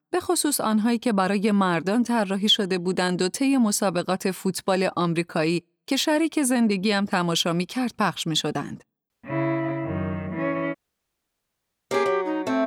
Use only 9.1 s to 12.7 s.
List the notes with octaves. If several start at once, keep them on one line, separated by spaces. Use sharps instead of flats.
C#3 E4
F#2 D#3
E3 C#4
A#3 C#4 G4 G#4
F#3
D#4
A3 C4